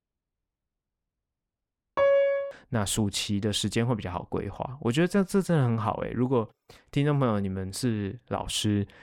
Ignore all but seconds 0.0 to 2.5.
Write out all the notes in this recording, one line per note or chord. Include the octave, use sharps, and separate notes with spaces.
C#5